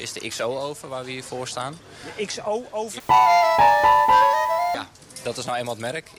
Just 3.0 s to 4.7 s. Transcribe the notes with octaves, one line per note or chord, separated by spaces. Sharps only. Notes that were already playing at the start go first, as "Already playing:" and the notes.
F#5 A5 B5
F5
E5
D5 G#5 A#5
A5 B5
C5 A5 B5
C#5
D#5
E5
F5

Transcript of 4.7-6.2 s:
Ja. Dat is nou eenmaal het merk.